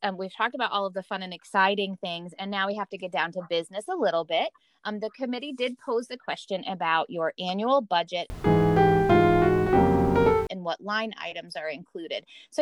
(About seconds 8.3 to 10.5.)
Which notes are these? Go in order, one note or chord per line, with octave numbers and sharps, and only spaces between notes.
G#2 E3 G#3 G#4
G4
G#2 E3 G#3 F4
F#4
F#4
F2 C#3 F#3 A#3 G4
A#4
A4